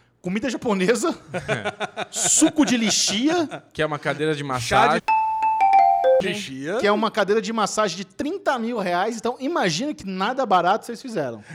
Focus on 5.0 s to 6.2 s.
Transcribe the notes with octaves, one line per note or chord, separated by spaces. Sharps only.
A5
A5
G5
G5
F5
C5